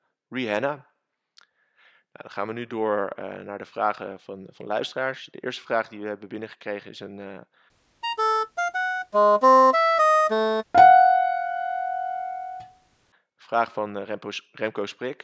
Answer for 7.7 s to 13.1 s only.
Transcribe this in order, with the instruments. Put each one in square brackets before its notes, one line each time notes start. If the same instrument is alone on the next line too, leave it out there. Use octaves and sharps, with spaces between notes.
[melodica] A#5
A4
F5
F#5
G#3
C4
E5
D#5
A3
[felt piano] F5 F#5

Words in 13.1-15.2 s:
vraag van Remco, Remco Sprik.